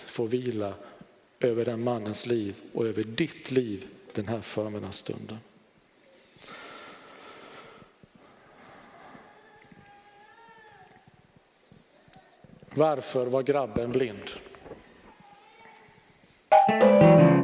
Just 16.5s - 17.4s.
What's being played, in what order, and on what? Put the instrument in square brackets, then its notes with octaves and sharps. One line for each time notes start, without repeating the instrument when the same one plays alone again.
[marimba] D#5 G5 G#5
[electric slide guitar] A3
[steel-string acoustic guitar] D2 B3 D5 [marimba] G#3 B4 C5
[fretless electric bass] E3 [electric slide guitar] F#3 G4
[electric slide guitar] C#3 F3